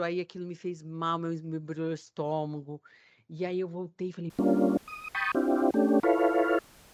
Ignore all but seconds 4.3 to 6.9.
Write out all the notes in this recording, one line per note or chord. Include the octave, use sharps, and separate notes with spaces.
G3 A#3 C#4 D4 F4
D#6
G5 A5 B5 C#6 D#6
C4 D4 E4 F4 G4
A3 C#4 D4 G4
E4 F4 A4 B4 C#5 F5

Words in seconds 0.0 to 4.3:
aí aquilo me fez mal, meu, meu o estômago. E aí eu voltei e falei,